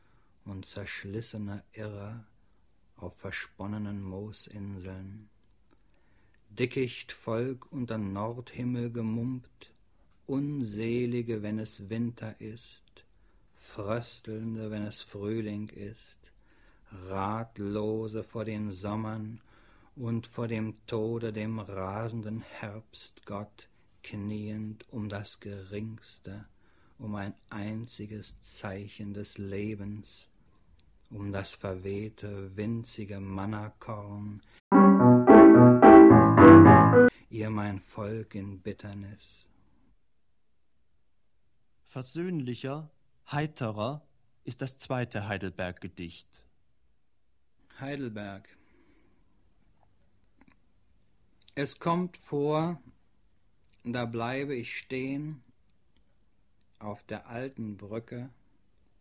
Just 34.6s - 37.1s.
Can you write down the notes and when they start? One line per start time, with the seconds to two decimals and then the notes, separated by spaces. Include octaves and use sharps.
34.72 G3 C#4
34.99 B2
35.27 A3 C#4 E4 G4
35.54 B2
35.82 A3 C#4 E4 G4
36.10 A1
36.37 G2 E3 B3
36.65 A1
36.93 B3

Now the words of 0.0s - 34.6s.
und zerschlissener Irrer auf versponnenen Moosinseln, Dickichtvolk unter Nordhimmel gemummt, Unselige, wenn es Winter ist, Fröstelnde, wenn es Frühling ist, Ratlose vor den Sommern und vor dem Tode dem rasenden Herbstgott kniend um das geringste, um ein einziges Zeichen des Lebens, um das verwehte, winzige Mannakorn,